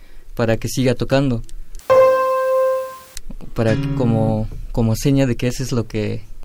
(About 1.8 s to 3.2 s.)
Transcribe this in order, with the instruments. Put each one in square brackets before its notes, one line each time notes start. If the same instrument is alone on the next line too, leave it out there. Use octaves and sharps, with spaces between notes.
[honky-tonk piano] C5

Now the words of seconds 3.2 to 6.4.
para como como seña de que eso es lo que